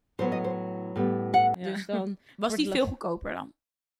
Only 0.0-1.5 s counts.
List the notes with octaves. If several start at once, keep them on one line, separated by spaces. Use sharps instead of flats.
A2 F#3 B3 C5
D#5
C5
A2 G3 B3
F#5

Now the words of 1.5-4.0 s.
Dus dan, Was die veel goedkoper dan?